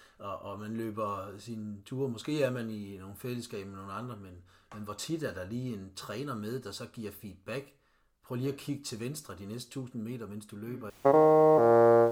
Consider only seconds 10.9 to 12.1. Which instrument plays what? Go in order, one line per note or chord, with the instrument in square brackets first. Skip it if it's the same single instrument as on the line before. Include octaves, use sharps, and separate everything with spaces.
[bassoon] C#3
D#3
A#2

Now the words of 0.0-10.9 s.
og, og man løber sine ture. Måske er man i nogle fællesskab med nogle andre, men, men hvor tit er der lige en træner med, der så giver feedback. Prøv lige at kigge til venstre de næste 1000 meter, mens du løber.